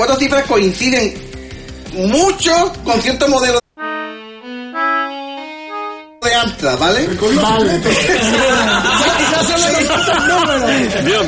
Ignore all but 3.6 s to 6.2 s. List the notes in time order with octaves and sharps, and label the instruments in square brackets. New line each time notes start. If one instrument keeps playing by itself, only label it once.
[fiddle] A3 [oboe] D#4
[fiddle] B3
[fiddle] C#4 [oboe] E4
[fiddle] D#4
[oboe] G#4